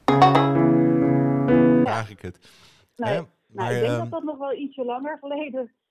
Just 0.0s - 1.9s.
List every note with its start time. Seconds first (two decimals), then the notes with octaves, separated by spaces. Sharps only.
0.08 C#3 G#4
0.22 F#4
0.35 E4 G#4
0.55 E3 B3
1.02 C#3
1.48 E3 B3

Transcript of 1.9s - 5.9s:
vraag ik het. Nee, nou, Maar, ik denk ehm, dat dat nog wel ietsje langer geleden